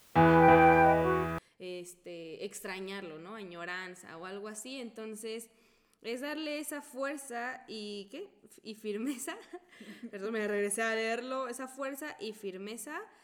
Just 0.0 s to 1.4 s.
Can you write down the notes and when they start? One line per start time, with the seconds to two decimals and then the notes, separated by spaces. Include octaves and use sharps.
0.15 E2 E3 B4
0.37 G5
0.48 E2 E3
0.60 B4
0.81 D#5
1.03 F#4